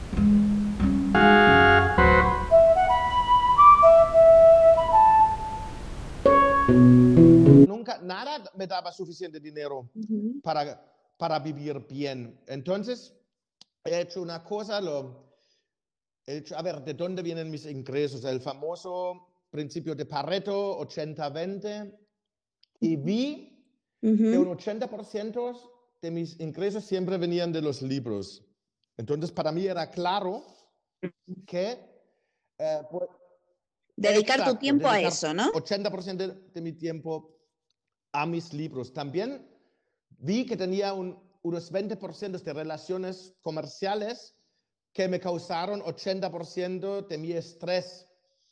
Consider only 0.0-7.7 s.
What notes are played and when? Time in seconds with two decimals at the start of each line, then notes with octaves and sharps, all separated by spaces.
0.13 E3 G#3
0.80 G3 C#4
1.14 G#3 D#4 F#4 G#4 F5
1.47 F#2
1.98 D1 F#3 B4 C5
2.51 E5
2.75 F#5
2.89 B5
3.57 D6
3.82 E5
4.13 E5
4.77 B5
4.92 A5
6.26 C#5
6.69 B2
7.17 E3
7.46 C#3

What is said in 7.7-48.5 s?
Nunca, nada me daba suficiente dinero para, para vivir bien. Entonces, he hecho una cosa, lo, he dicho, a ver, ¿de dónde vienen mis ingresos? El famoso principio de Pareto, 80-20, y vi que un 80% de mis ingresos siempre venían de los libros. Entonces, para mí era claro que... Eh, pues, dedicar tu tiempo a eso, ¿no? 80% de, mi tiempo a mis libros. También vi que tenía un, unos 20% de relaciones comerciales que me causaron 80% de mi estrés,